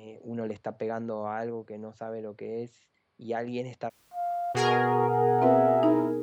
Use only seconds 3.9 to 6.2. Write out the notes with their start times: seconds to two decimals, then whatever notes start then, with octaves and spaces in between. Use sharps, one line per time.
4.14 F5
4.54 B2 F#4 G#4 A#4
5.09 F#5
5.42 C4 F4 B4 E5
5.83 D#4 E4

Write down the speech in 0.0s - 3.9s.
uno le está pegando a algo que no sabe lo que es y alguien está